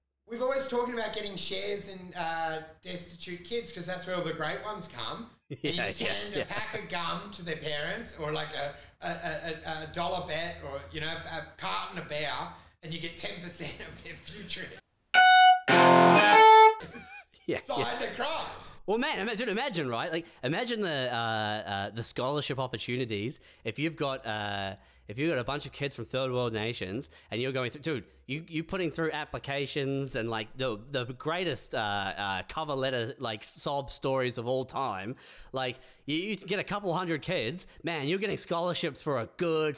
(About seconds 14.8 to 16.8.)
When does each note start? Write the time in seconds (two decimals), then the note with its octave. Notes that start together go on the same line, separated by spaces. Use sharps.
15.15 F#5
15.69 C3 F3
16.16 D#4 G#5
16.32 A4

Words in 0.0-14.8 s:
We've always talking about getting shares in uh, destitute kids because that's where all the great ones come. and you Yeah, just yeah, hand yeah. a pack of gum to their parents, or like a, a, a, a dollar bet, or you know, a carton of beer, and you get ten percent of their future